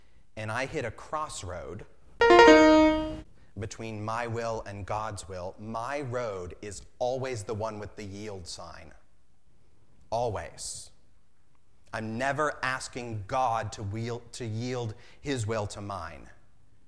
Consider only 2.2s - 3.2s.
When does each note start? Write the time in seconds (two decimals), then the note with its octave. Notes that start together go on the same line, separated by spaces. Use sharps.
2.21 A#4
2.30 F4
2.39 A#4
2.47 D#4